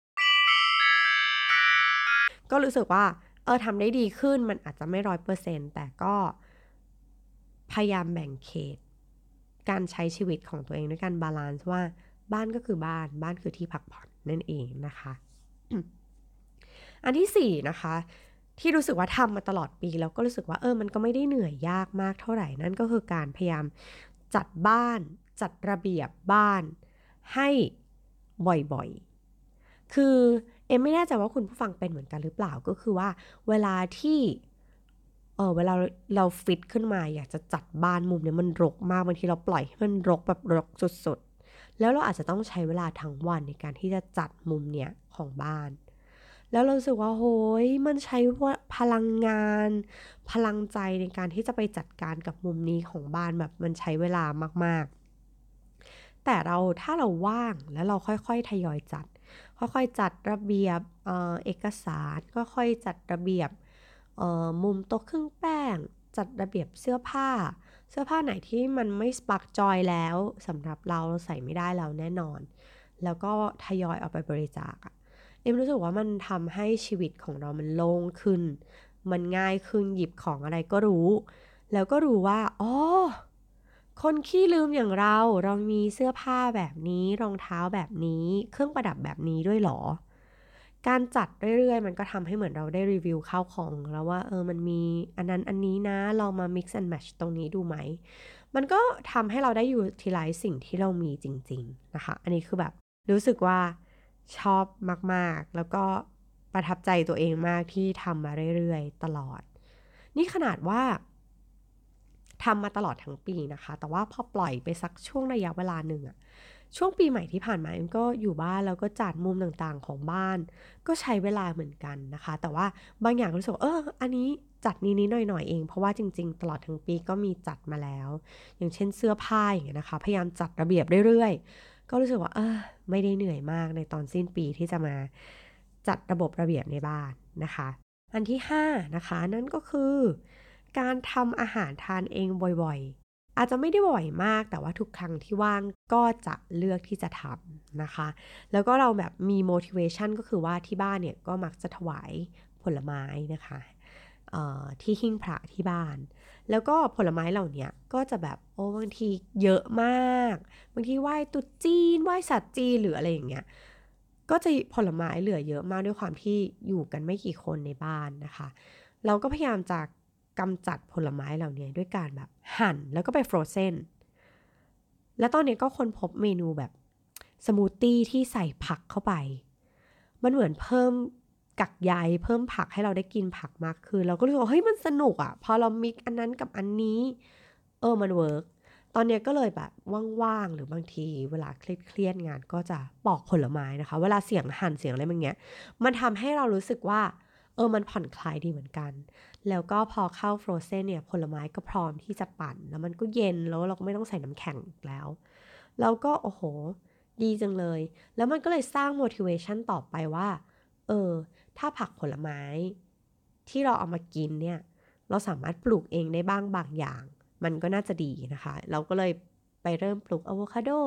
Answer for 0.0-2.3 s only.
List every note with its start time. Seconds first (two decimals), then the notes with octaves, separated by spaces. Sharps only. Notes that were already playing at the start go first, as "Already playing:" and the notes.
0.17 D6 B6 D7 E7 F#7
0.47 E6 C7 C#7 F7 G7
0.80 G#6 A6 B6 C#7
1.05 G6
1.49 E6 F#6 A#6 B6 C#7 D7
2.07 F6 G#6 D#7